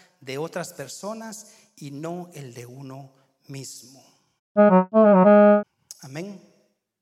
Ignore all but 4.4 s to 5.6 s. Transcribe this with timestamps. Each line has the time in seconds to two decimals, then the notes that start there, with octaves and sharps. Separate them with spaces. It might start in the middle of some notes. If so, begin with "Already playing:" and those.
4.57 G#3
4.70 F#3
4.94 A3
5.05 G#3
5.15 F#3
5.24 G#3